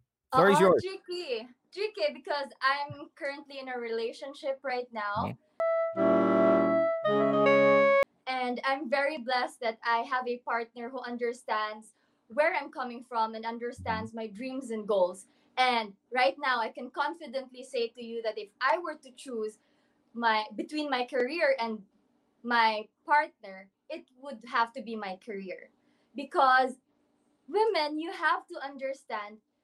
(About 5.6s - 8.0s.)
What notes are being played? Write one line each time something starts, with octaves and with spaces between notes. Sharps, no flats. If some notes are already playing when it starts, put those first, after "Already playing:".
Already playing: E5
A#2 G3 C#4 E4 E5
C#3 G#3 C#4 D#5
E5
D#5
C#5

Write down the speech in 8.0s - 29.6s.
And I'm very blessed that I have a partner who understands where I'm coming from and understands my dreams and goals. And right now I can confidently say to you that if I were to choose my between my career and my partner, it would have to be my career. Because women, you have to understand